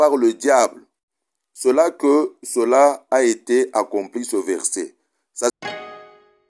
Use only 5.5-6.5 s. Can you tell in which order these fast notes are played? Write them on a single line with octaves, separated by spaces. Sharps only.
F#4 G#4 D#5 F#5